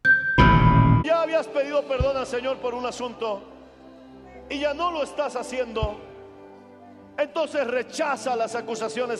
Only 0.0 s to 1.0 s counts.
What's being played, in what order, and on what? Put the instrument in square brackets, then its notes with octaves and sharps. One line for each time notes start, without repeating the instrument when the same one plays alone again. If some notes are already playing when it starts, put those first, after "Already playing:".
[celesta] G6
[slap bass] D#1 A1 A2 [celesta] B5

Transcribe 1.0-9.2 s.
ya habías pedido perdón al Señor por un asunto y ya no lo estás haciendo, entonces rechaza las acusaciones